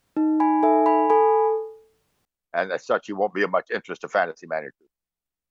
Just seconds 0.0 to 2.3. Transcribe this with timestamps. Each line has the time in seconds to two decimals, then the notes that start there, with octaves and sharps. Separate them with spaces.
0.17 D#4
0.40 G#5 B5
0.63 A4 E5 G#5
0.86 G#5 B5
1.10 A4 G#5 B5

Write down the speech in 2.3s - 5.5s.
and as such, he won't be of much interest to fantasy managers.